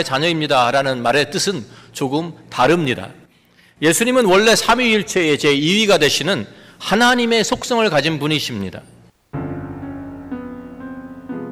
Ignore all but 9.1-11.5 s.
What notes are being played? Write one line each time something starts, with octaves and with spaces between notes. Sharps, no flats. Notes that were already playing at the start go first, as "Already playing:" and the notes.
G1 F2 D3 F3 C#4
C#4
B3
C4
C3 F3 G#3 B3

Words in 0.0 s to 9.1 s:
자녀입니다라는 말의 뜻은 조금 다릅니다. 예수님은 원래 삼위일체의 제2위가 되시는 하나님의 속성을 가진 분이십니다.